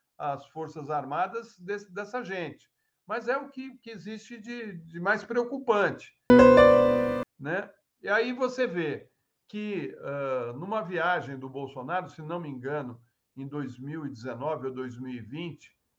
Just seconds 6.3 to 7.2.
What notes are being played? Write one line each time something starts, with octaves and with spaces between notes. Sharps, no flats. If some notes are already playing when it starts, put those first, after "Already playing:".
Already playing: B2 B3 B4
C5
D5